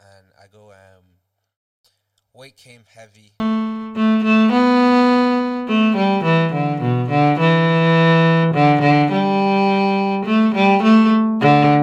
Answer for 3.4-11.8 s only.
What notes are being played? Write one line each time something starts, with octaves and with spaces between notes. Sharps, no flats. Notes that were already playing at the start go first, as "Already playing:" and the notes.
Already playing: A3
A3
A3
B3
A3
G3
E3
D3
B2
D3
E3
D3
D3
G3
A3
G3
A3
D3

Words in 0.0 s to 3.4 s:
and I go um. Weight came heavy.